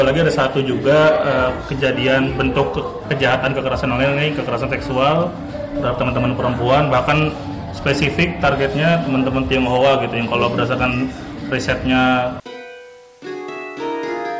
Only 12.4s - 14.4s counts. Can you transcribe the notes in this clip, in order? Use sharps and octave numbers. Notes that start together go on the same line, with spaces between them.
B4 F#5 G5
D4 F#4 G#4
E5
D4 E4 A#4 D#5
F4 G#4
G#4 G5